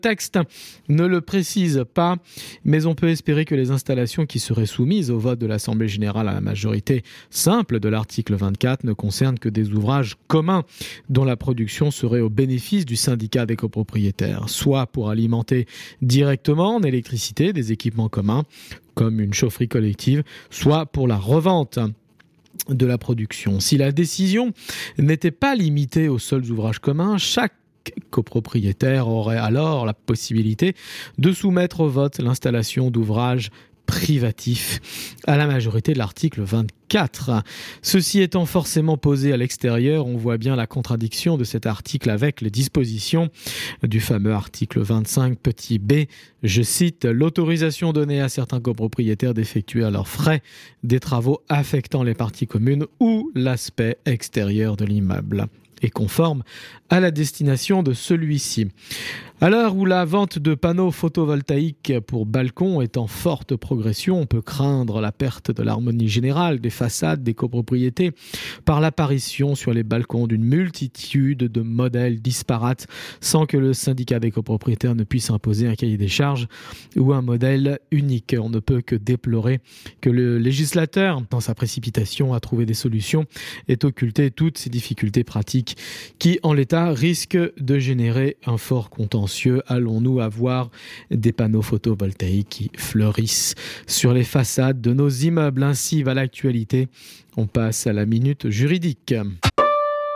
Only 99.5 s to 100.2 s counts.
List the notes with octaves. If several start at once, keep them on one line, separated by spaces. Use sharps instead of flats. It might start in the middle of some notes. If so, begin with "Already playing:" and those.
D5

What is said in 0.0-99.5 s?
texte ne le précise pas, mais on peut espérer que les installations qui seraient soumises au vote de l'Assemblée générale à la majorité simple de l'article 24 ne concernent que des ouvrages communs dont la production serait au bénéfice du syndicat des copropriétaires, soit pour alimenter directement en électricité des équipements communs comme une chaufferie collective, soit pour la revente de la production. Si la décision n'était pas limitée aux seuls ouvrages communs, chaque copropriétaire aurait alors la possibilité de soumettre au vote l'installation d'ouvrages privatif à la majorité de l'article 24. Ceci étant forcément posé à l'extérieur, on voit bien la contradiction de cet article avec les dispositions du fameux article 25 petit b. Je cite l'autorisation donnée à certains copropriétaires d'effectuer à leurs frais des travaux affectant les parties communes ou l'aspect extérieur de l'immeuble est conforme à la destination de celui-ci. À l'heure où la vente de panneaux photovoltaïques pour balcons est en forte progression, on peut craindre la perte de l'harmonie générale des façades des copropriétés par l'apparition sur les balcons d'une multitude de modèles disparates sans que le syndicat des copropriétaires ne puisse imposer un cahier des charges ou un modèle unique. On ne peut que déplorer que le législateur, dans sa précipitation à trouver des solutions, ait occulté toutes ces difficultés pratiques qui, en l'état, risquent de générer un fort contentieux allons-nous avoir des panneaux photovoltaïques qui fleurissent sur les façades de nos immeubles? Ainsi va l'actualité. On passe à la minute juridique.